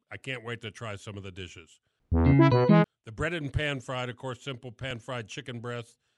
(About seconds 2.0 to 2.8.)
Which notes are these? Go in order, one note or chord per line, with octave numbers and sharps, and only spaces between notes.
E2
C#3
E4
B2 B4
E3 G#3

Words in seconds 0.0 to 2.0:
I can't wait to try some of the dishes.